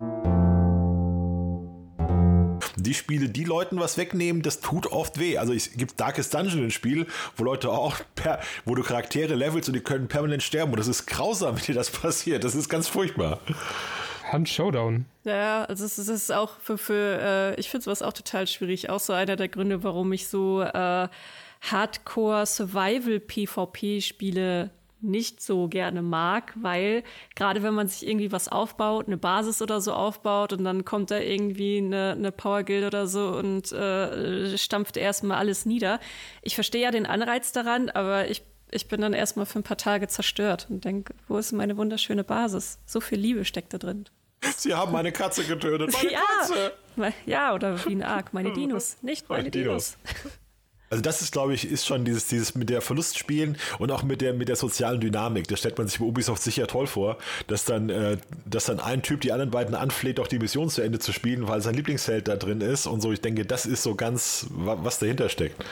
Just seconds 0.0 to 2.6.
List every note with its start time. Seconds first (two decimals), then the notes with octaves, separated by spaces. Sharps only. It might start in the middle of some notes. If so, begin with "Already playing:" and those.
Already playing: A#2 E4
0.25 F2
1.99 E2
2.09 F2